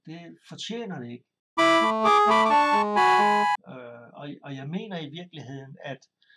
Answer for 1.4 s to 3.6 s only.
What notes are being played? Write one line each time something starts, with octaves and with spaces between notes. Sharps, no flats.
E4 B5 D6
A3
G#4 D6
A3 B5 D6
D6
D4 A5 C#6
G#3
F#4 G#5 B5
G#3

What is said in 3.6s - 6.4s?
Øh, og, og jeg mener i virkeligheden, at